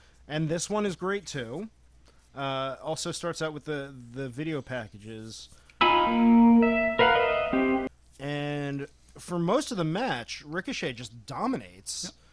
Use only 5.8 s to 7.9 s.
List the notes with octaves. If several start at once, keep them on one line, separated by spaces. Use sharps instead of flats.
D#4 F4 G#5 B5 E6
A#3
E5
A#4 B4 F5 F#5
D#5 E5
C4 G4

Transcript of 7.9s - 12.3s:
and for most of the match, Ricochet just dominates.